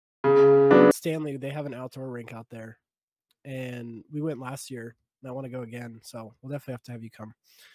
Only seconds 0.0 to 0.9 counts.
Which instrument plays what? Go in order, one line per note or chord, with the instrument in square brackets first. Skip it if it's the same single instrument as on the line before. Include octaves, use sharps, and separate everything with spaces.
[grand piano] C#3
F#3 B3 D4